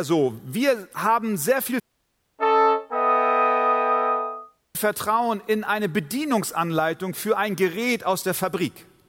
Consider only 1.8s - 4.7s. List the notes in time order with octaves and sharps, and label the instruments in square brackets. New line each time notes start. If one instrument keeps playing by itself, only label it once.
[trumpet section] C#4 A4 D#5
B3 A4 D#5 E5 G5 D#6